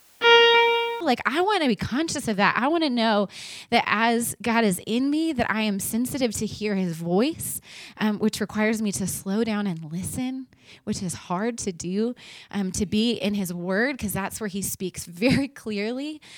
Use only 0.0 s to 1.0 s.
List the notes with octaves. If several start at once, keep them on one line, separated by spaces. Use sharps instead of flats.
A#4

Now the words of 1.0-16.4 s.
Like i want to be conscious of that. I want to know that as god is in me that i am sensitive to hear his voice um, which requires me to slow down and listen which is hard to do um, to be in his word because that's where he speaks very clearly.